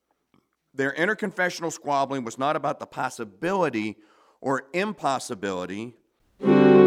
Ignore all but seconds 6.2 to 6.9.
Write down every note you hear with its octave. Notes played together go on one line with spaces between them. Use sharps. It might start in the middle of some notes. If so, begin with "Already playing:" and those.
D3 G3 C4 F#4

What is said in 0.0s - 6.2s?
Their interconfessional squabbling was not about the possibility or impossibility